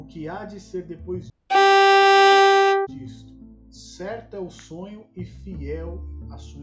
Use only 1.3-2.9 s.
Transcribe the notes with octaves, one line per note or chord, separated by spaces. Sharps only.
G4